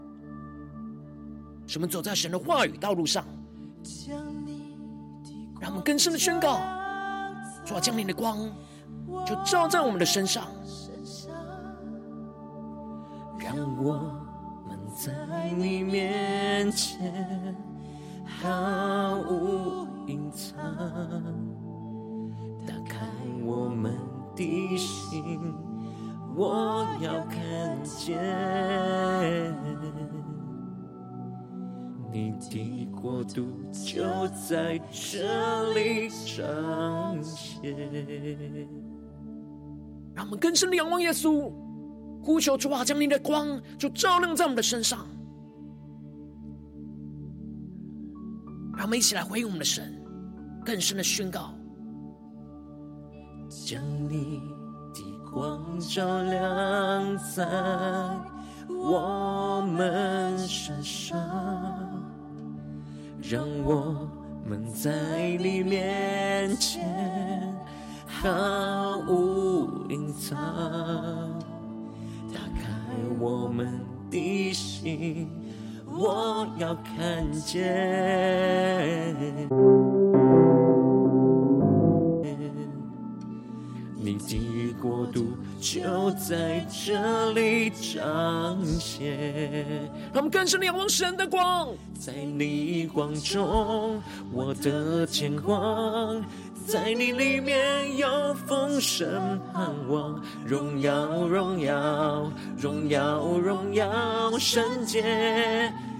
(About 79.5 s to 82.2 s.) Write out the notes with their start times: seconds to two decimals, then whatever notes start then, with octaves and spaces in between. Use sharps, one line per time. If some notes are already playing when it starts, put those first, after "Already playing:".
Already playing: C3
79.58 G3
79.77 G3
79.94 G3
80.14 C3
80.31 E3
80.50 C3
80.68 C3
80.87 G3
81.05 C3
81.23 E3
81.42 C#3
81.60 G#1
81.79 E3
81.98 E3